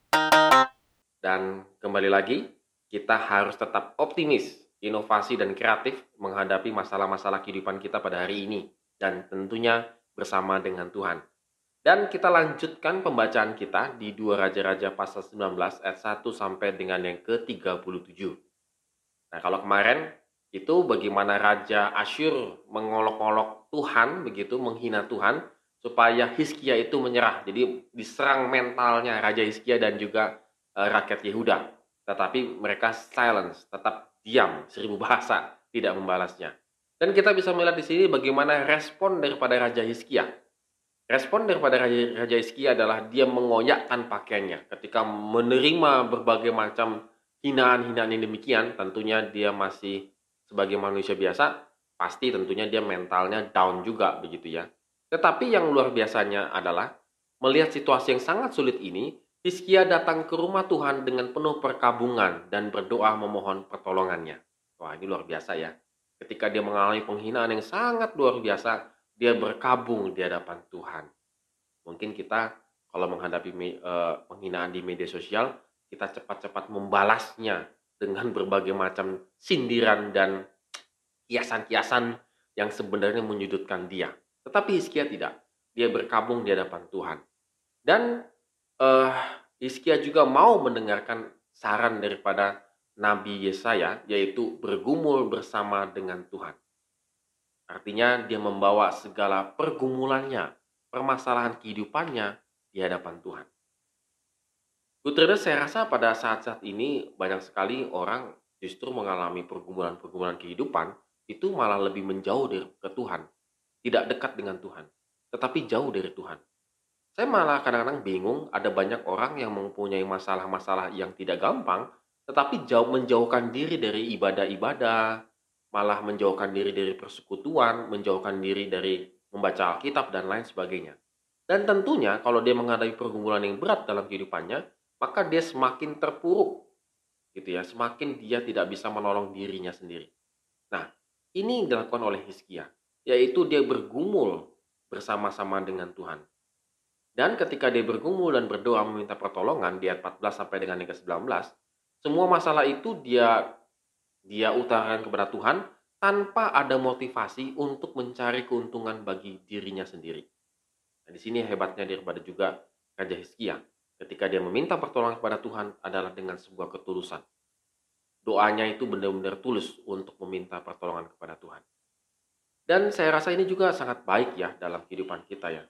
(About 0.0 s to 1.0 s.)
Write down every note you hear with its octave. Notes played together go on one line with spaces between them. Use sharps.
D#3 D#4
D#3 D#4
C3 C4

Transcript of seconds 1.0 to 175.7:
Dan kembali lagi kita harus tetap optimis, inovasi dan kreatif menghadapi masalah-masalah kehidupan kita pada hari ini dan tentunya bersama dengan Tuhan. Dan kita lanjutkan pembacaan kita di dua Raja-Raja pasal 19 ayat 1 sampai dengan yang ke-37. Nah, kalau kemarin itu bagaimana Raja Asyur mengolok-olok Tuhan, begitu menghina Tuhan, supaya Hizkia itu menyerah. Jadi diserang mentalnya Raja Hizkia dan juga e, rakyat Yehuda. Tetapi mereka silence, tetap diam, seribu bahasa, tidak membalasnya. Dan kita bisa melihat di sini bagaimana respon daripada Raja Hizkia. Respon daripada Raja, Raja Hizkia adalah dia mengoyakkan pakaiannya. Ketika menerima berbagai macam hinaan-hinaan yang demikian, tentunya dia masih sebagai manusia biasa, pasti tentunya dia mentalnya down juga begitu ya. Tetapi yang luar biasanya adalah melihat situasi yang sangat sulit ini, Hizkia datang ke rumah Tuhan dengan penuh perkabungan dan berdoa memohon pertolongannya. Wah, ini luar biasa ya ketika dia mengalami penghinaan yang sangat luar biasa, dia berkabung di hadapan Tuhan. Mungkin kita kalau menghadapi uh, penghinaan di media sosial, kita cepat-cepat membalasnya dengan berbagai macam sindiran dan kiasan-kiasan yang sebenarnya menyudutkan dia. Tetapi Hizkia tidak. Dia berkabung di hadapan Tuhan. Dan uh, Hizkia juga mau mendengarkan saran daripada Nabi Yesaya, yaitu bergumul bersama dengan Tuhan. Artinya dia membawa segala pergumulannya, permasalahan kehidupannya di hadapan Tuhan. Putra saya rasa pada saat-saat ini banyak sekali orang justru mengalami pergumulan-pergumulan kehidupan itu malah lebih menjauh dari ke Tuhan, tidak dekat dengan Tuhan, tetapi jauh dari Tuhan. Saya malah kadang-kadang bingung ada banyak orang yang mempunyai masalah-masalah yang tidak gampang, tetapi jauh menjauhkan diri dari ibadah-ibadah, malah menjauhkan diri dari persekutuan, menjauhkan diri dari membaca Alkitab dan lain sebagainya. Dan tentunya kalau dia menghadapi pergumulan yang berat dalam kehidupannya, maka dia semakin terpuruk. Gitu ya, semakin dia tidak bisa menolong dirinya sendiri. Nah, ini dilakukan oleh Hizkia, yaitu dia bergumul bersama-sama dengan Tuhan. Dan ketika dia bergumul dan berdoa meminta pertolongan di ayat 14 sampai dengan yang ke-19, semua masalah itu dia dia utarakan kepada Tuhan tanpa ada motivasi untuk mencari keuntungan bagi dirinya sendiri. Nah, di sini hebatnya daripada juga Raja Hizkia. Ketika dia meminta pertolongan kepada Tuhan adalah dengan sebuah ketulusan. Doanya itu benar-benar tulus untuk meminta pertolongan kepada Tuhan. Dan saya rasa ini juga sangat baik ya dalam kehidupan kita ya.